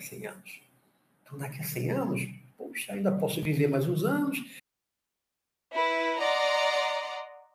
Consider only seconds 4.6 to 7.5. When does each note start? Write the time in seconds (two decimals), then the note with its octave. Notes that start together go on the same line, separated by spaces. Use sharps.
5.72 E4 B4
6.19 D5 D#5 F#5 A#5 C6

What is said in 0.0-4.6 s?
a 100 anos. Então, daqui a 100 anos, poxa, ainda posso viver mais uns anos,